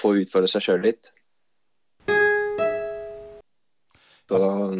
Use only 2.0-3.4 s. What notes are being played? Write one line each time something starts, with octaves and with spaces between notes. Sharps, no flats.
G#4
E5